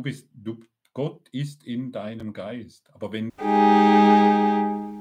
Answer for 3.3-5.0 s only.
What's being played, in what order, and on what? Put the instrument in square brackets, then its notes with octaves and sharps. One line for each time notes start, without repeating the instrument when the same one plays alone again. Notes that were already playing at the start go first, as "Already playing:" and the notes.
[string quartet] G#3 D#4 G4 G#4